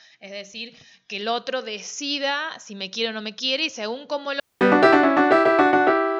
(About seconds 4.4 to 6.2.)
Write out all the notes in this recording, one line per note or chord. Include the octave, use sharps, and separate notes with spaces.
G3 B3
D4 F#4
E4 G4
D4 F#4
C#4 E4
D4 F#4
E4 G4
E4 G4
D4 F#4
D4 F#4
E4 G4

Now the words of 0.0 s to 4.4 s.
Es decir, que el otro decida si me quiere o no me quiere y según como el